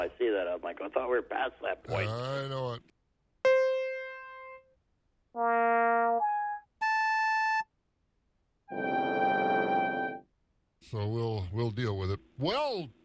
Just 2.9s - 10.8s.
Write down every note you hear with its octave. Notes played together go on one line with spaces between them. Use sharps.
C5
A#3
G#5
A5
G1 C2 F2 A2 C#3 G5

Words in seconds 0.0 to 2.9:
I see that. I'm like, I thought we were past that point. I know it.